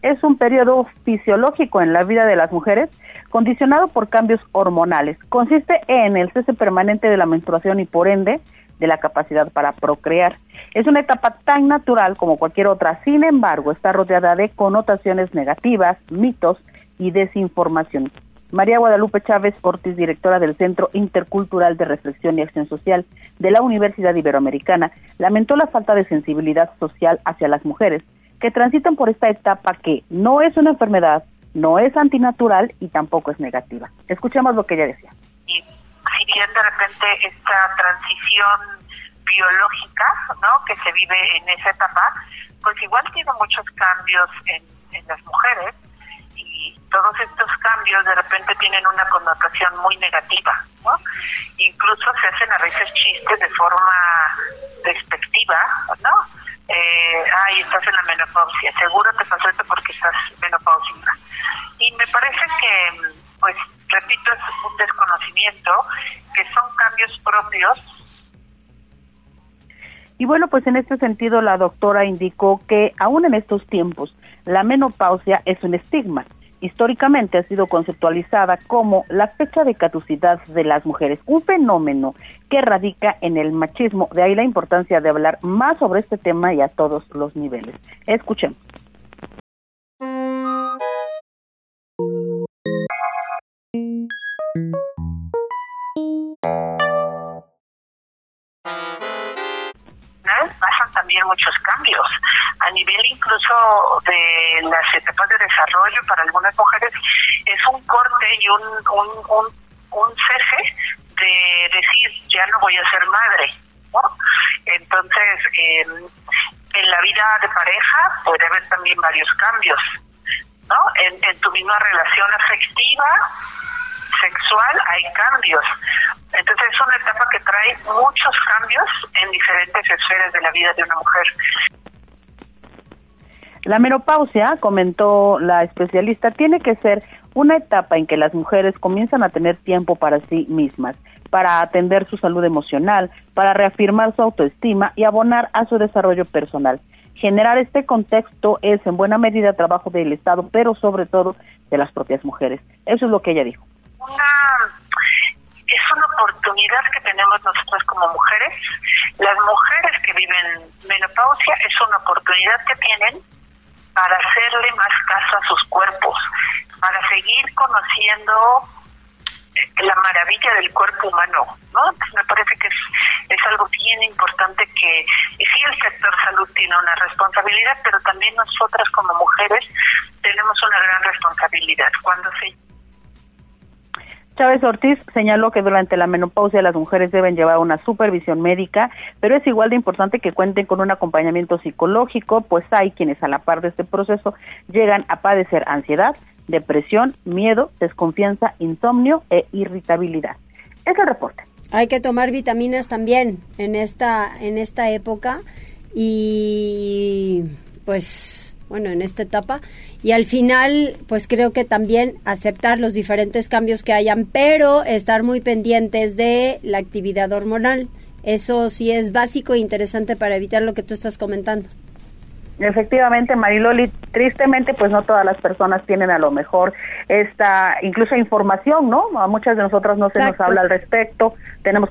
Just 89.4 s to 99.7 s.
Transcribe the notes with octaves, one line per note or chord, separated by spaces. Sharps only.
C4
D#6
B4 D#5 G#5
F3 A#4
E3 G#3 C5 A#6
F5 F#5 G#5 C6 C#6 D#6
A#3
G#6
D#5
E3
C#5
E2
A#4
B5
D#4
E2
D5
E3 F3
G#3 A3 C4 G#4 B4
D4 F4 G4 G#4 C5